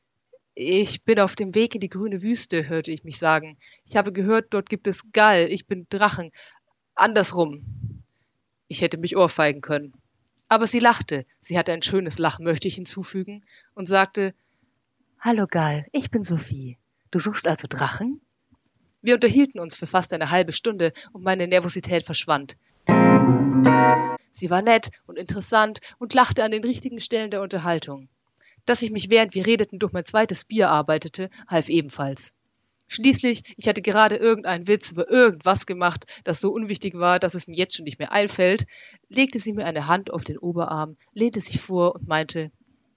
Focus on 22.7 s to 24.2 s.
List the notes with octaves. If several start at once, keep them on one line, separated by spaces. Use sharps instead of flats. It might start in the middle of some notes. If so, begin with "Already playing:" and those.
A#2 F3 G#3 C4 F4 A#4
C#3
C3
B2
C#3
C3
B3 D#4 F#4 A#4